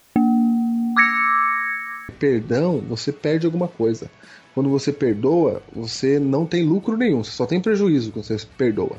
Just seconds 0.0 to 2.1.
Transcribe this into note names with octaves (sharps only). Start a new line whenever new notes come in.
A#3
D6 E6 G#6 A#6 C#7